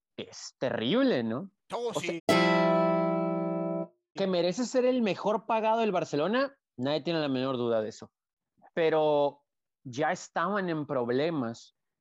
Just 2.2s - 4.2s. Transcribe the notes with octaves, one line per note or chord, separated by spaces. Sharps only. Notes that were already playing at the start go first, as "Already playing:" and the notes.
F3 G3 E4 E5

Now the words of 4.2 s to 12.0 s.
que merece ser el mejor pagado del Barcelona, nadie tiene la menor duda de eso. Pero ya estaban en problemas.